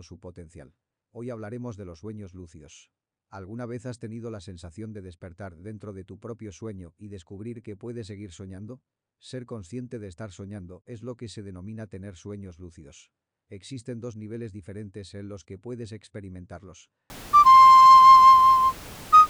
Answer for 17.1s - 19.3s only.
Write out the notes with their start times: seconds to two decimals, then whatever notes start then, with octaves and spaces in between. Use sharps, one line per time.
17.33 D6
17.45 C6
19.13 D#6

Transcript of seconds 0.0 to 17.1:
su potencial. Hoy hablaremos de los sueños lúcidos. ¿Alguna vez has tenido la sensación de despertar dentro de tu propio sueño y descubrir que puedes seguir soñando? Ser consciente de estar soñando es lo que se denomina tener sueños lúcidos. Existen dos niveles diferentes en los que puedes experimentarlos.